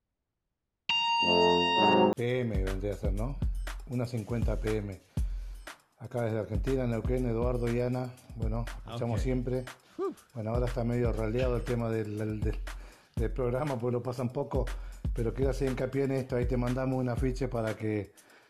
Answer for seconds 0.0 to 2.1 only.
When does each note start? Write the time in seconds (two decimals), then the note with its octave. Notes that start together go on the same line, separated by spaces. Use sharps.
0.90 A#5
1.22 F2 A3
1.76 G#2 C3 F#3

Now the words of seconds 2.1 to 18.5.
PM vendría a ser, ¿no? Unas 50 PM. Acá desde Argentina, Neuquén, Eduardo y Ana. Bueno, escuchamos Ok. siempre. Bueno, ahora está medio raleado el tema del, del- del- del programa, pues lo pasan poco. Pero quiero hacer hincapié en esto. Ahí te mandamos un afiche para que